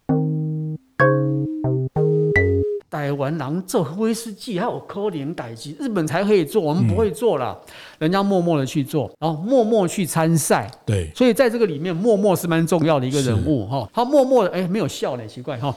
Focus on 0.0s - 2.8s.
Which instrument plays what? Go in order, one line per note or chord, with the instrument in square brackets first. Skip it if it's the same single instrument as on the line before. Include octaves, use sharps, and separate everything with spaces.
[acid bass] D#3 [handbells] C4
[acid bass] C#3 [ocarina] D#4 [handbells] C5 C#6 G#6
[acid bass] C3
[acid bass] D#3 [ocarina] G#4
[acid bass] F#2 [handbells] B6